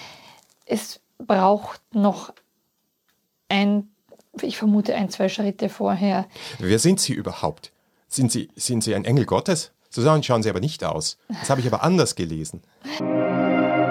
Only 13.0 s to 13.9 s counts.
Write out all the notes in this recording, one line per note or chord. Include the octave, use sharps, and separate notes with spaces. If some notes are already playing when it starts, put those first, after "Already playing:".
Already playing: C3 F#3 C4 D#4
F5